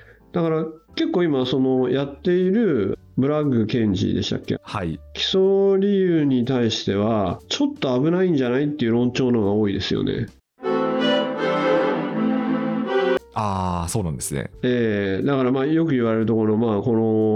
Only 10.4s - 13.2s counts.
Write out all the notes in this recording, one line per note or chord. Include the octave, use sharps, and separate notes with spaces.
E3 A3 C4 F#4 A4
B4 D5
E3 G3 B3 D4 A4 C5
E3 A3 C4
F#3 C4 G4 B4